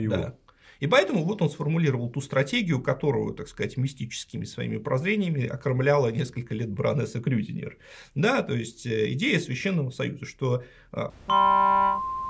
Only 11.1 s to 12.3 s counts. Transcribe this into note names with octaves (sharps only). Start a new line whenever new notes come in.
G3 C6